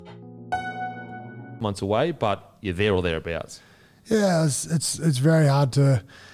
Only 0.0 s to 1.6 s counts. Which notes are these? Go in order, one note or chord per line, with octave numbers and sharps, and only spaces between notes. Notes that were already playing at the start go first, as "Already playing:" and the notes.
Already playing: F3 G#4
A#2
B3
A#2
F3 F#5
A#2
B3
A#2
G#3
B2
C#4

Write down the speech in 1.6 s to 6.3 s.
months away, but you're there or thereabouts. Yeah, it's it's, it's very hard to,